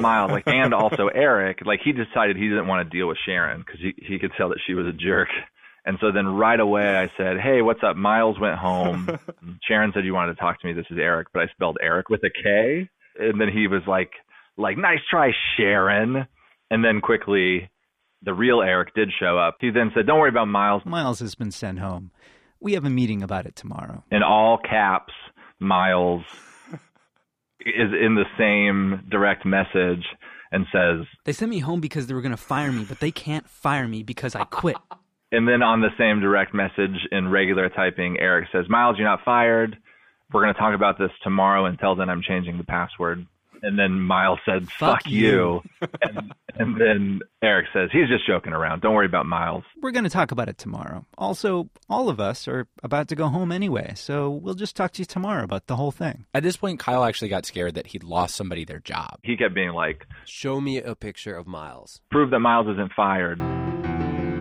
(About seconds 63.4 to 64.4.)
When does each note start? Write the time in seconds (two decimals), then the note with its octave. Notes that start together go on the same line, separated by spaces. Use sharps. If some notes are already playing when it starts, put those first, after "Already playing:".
Already playing: F1 C3 E3
63.50 E3
63.67 F3
63.84 E2
64.00 D3
64.18 F3